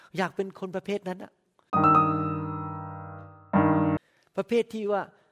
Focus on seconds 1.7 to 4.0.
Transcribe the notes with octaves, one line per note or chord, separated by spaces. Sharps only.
G2 D#3 D#6
E6
D#6
G2 D#3